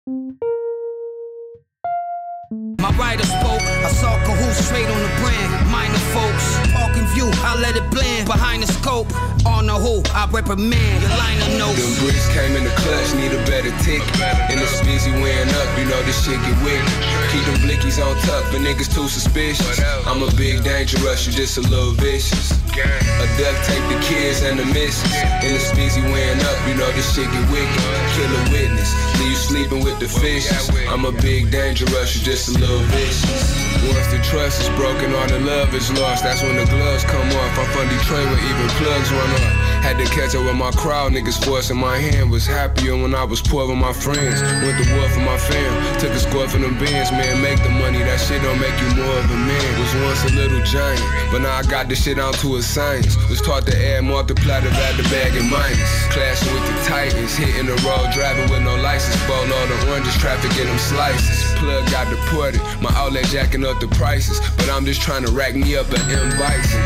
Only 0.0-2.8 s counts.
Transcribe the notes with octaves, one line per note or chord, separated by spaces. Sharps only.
C4
A#4
F5
A3